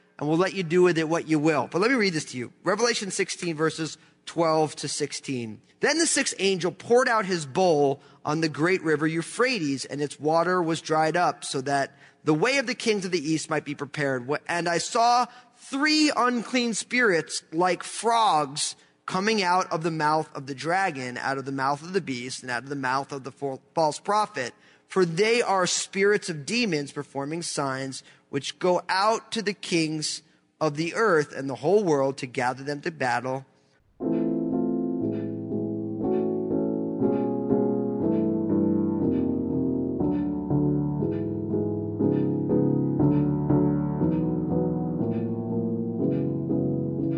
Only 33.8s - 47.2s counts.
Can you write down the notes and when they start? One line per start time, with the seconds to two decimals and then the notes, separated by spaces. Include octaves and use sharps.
34.00 E3 A3 C4 F4
34.51 E3 A3 C4 F4
35.00 A2 E3 G#3
35.50 A2 E3 G#3
35.99 E3 A3 C#4 F#4
36.51 E3 A3 C#4 F#4
36.99 B2 G#3 C#4 F4 G#4
37.50 B2 G#3 C#4 F4 G#4
37.99 G2 E3 A3
38.49 G2 E3 A3
38.99 F2 C3 F3 A#3 D#4
39.50 F2 C3 F3 A#3 D#4
40.00 D2 D3 F#3
40.50 D2 D3 F#3
40.99 G#2 E3 G#3
41.50 G#2 E3 G#3
41.99 C#3 F3 G#3 B3 D#4
42.49 C#3 F3 G#3 B3 D#4
42.99 D2 D3 F#3
43.49 D2 D3 F#3
43.99 E2 B2 F#3 B3 D#4
44.49 E2 B2 F#3 B3 D#4
44.99 A2 F3 A#3
45.49 A2 F3 A#3
45.99 F#2 C#3 E3 G#3 B3
46.49 F#2 C#3 E3 G#3 B3
46.98 C#3 E3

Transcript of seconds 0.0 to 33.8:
and we'll let you do with it what you will. But let me read this to you. Revelation 16 verses 12 to 16. Then the sixth angel poured out his bowl on the great river Euphrates and its water was dried up so that the way of the kings of the east might be prepared. And I saw three unclean spirits like frogs coming out of the mouth of the dragon, out of the mouth of the beast, and out of the mouth of the false prophet. For they are spirits of demons performing signs which go out to the kings of the earth and the whole world to gather them to battle